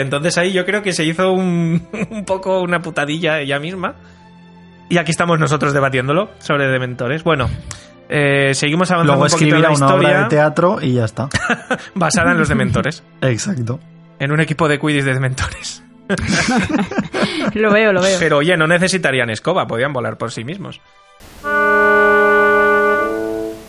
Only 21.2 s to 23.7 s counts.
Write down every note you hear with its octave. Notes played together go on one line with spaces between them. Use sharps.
G#3 D4
A2